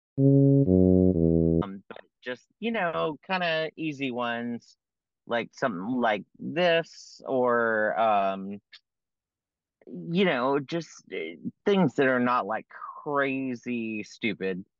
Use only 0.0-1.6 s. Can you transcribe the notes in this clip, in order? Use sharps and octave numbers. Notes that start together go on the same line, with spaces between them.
C#3
F#2
E2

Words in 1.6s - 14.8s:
um, but just you know, kind of easy ones, like something like this or um you know, just uh, things that are not like crazy stupid